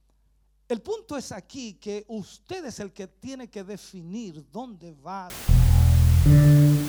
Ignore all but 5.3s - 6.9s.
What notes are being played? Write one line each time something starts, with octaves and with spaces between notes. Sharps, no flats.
E1
D3